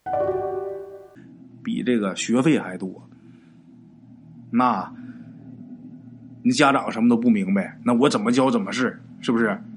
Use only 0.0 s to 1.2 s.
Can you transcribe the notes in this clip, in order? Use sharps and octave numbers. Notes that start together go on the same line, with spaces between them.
F#5
D5
F#4
G4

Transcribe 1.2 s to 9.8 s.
比这个学费还多。那，你家长什么都不明白，那我怎么教怎么是，是不是？